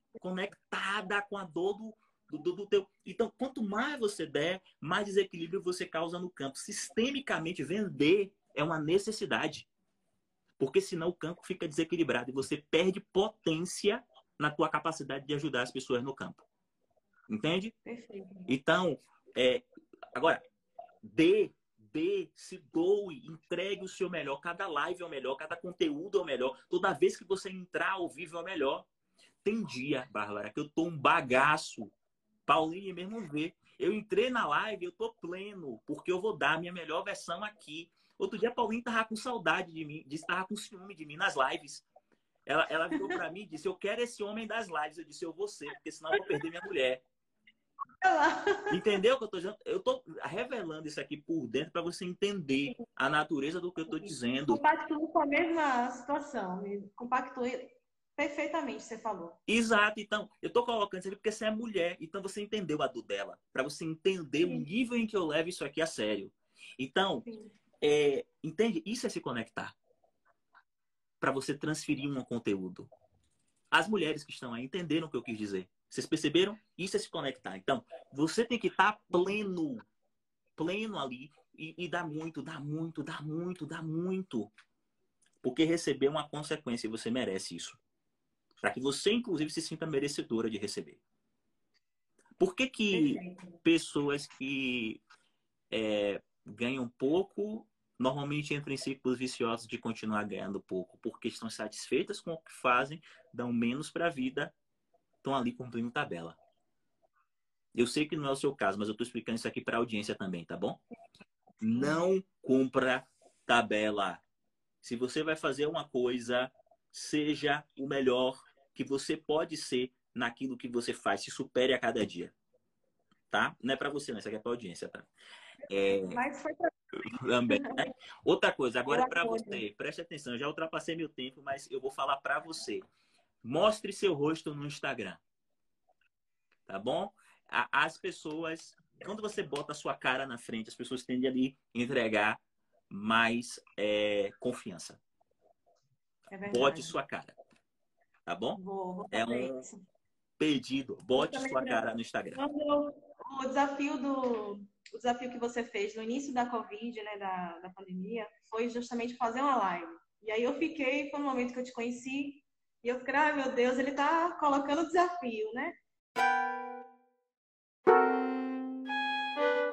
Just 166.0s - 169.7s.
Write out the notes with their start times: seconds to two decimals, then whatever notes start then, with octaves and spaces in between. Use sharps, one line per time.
166.16 B3 A#4 B4 F#5 G5
167.87 C4 F#4 A4 A#4
168.87 G#5
169.37 D4 B4